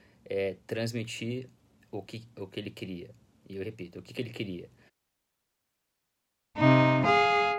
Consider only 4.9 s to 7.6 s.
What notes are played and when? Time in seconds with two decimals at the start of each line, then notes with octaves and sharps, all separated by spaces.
6.57 C3 D#4
7.05 G#4 F5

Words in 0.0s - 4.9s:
é, transmitir o que, o que ele queria. E eu repito, o que, que ele queria?